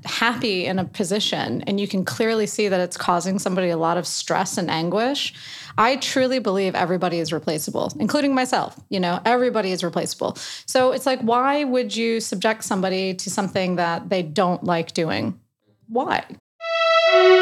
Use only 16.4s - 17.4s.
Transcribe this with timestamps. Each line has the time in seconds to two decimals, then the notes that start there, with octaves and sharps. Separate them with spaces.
16.59 E5
17.05 F#4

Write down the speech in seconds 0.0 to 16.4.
happy in a position and you can clearly see that it's causing somebody a lot of stress and anguish, I truly believe everybody is replaceable, including myself. You know, everybody is replaceable. So it's like, why would you subject somebody to something that they don't like doing? Why